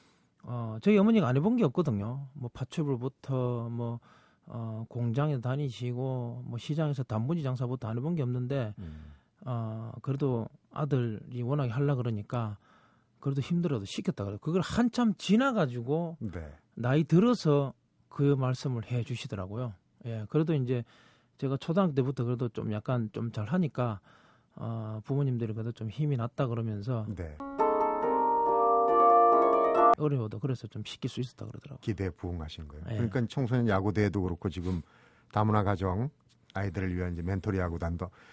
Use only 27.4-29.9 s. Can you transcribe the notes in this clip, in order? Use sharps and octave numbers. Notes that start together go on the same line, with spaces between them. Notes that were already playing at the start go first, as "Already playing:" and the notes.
Already playing: C#4
G#3 B3 D#4 A4
A4
G3 C4 D#4 A#4
G3 A#3 D4
A#3 D4 F4 D5
C#5
D5
G#3 C#4 E4
C#5
D5
D#5
A#3 D4 F4 E5